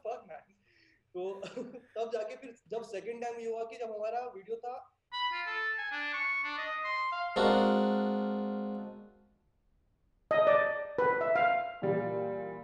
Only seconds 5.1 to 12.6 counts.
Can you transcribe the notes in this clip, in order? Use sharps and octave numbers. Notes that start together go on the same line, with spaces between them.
B5
F4
A4
G#5
D4
C#6
D4
D#5
C6
F5
G#3 C4 D4 F4 F#4 A#4
D#5
D5
B4
E5
F5
A#2 E3 G3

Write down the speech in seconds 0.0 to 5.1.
fuck man तो तब जाके फिर जब सेकंड टाइम ये हुआ कि जब हमारा वीडियो था